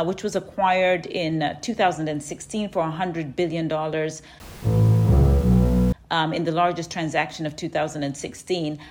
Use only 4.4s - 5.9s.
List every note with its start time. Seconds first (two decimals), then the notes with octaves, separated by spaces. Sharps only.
4.63 A1
5.05 C#2
5.43 B1